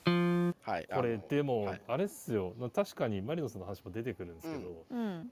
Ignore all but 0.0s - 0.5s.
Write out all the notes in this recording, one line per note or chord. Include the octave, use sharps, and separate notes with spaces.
F3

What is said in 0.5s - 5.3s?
はい、これでも、はい。あれっすよ。確かにマリノスの話も出てくるんですけど、うん。